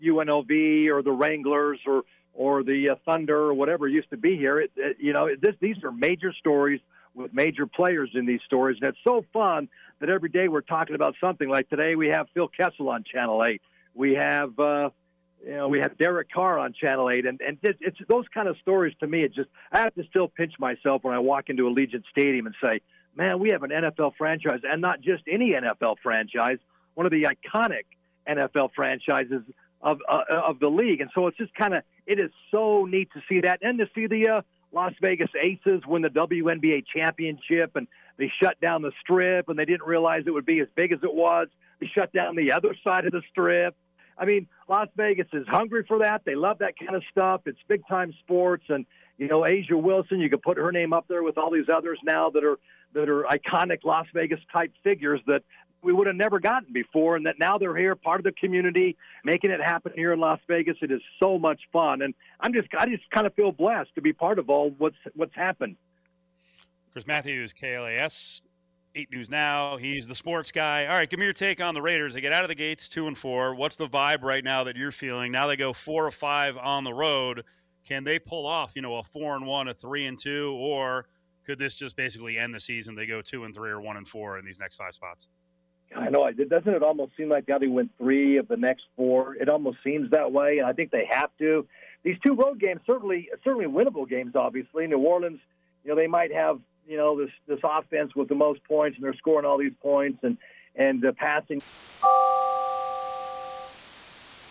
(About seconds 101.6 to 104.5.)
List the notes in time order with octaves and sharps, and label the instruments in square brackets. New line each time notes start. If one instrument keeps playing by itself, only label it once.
[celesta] C5 F#5 G5 D6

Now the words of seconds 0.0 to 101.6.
UNLV or the Wranglers or or the uh, Thunder or whatever used to be here. It, it, you know, this these are major stories with major players in these stories, and it's so fun that every day we're talking about something. Like today, we have Phil Kessel on Channel Eight. We have. Uh, you know, we have Derek Carr on Channel Eight, and and it's, it's those kind of stories. To me, it just I have to still pinch myself when I walk into Allegiant Stadium and say, "Man, we have an NFL franchise, and not just any NFL franchise, one of the iconic NFL franchises of uh, of the league." And so it's just kind of it is so neat to see that, and to see the uh, Las Vegas Aces win the WNBA championship, and they shut down the strip, and they didn't realize it would be as big as it was. They shut down the other side of the strip I mean, Las Vegas is hungry for that. They love that kind of stuff. It's big time sports, and you know, A'ja Wilson. You could put her name up there with all these others now that are that are iconic Las Vegas type figures that we would have never gotten before, and that now they're here, part of the community, making it happen here in Las Vegas. It is so much fun, and I'm just I just kind of feel blessed to be part of all what's what's happened. Chris Matthews, KLAS 8 News Now. He's the sports guy. All right, give me your take on the Raiders. They get out of the gates two and four. What's the vibe right now that you're feeling? Now they go four or five on the road. Can they pull off, you know, a four and one, a three and two, or could this just basically end the season? They go two and three or one and four in these next five spots. I know. Doesn't it almost seem like now they win three of the next four? It almost seems that way, and I think they have to. These two road games certainly, certainly winnable games. Obviously, New Orleans, you know, they might have you know this this offense with the most points, and they're scoring all these points and and uh, passing